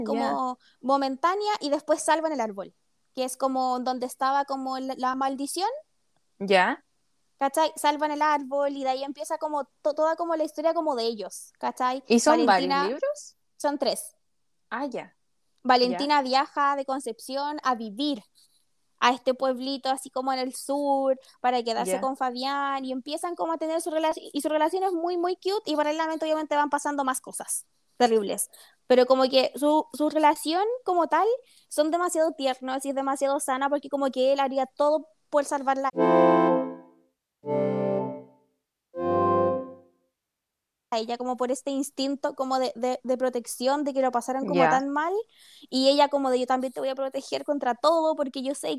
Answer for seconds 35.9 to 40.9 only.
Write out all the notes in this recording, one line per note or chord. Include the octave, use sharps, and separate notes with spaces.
F3 C4 E4 A4 C5
C3 G3 D4 A4
G2 F3 C4 F4 C5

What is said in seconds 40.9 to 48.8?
a ella, como por este instinto como de, de, de protección, de que lo pasaran como Ya. tan mal, y ella como de yo también te voy a proteger contra todo, porque yo sé